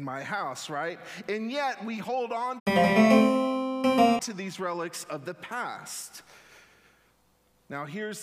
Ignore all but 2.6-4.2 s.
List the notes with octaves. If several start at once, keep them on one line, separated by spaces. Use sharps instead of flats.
G3
F3
G3
A3
C4
C4
A#3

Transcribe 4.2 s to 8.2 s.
to these relics of the past. Now, here's